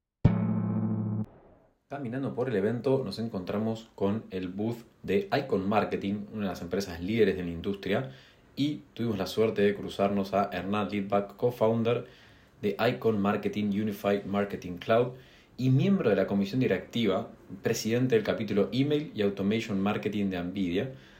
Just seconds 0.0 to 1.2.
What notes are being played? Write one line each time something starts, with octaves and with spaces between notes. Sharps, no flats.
A2 F3 G#3 A3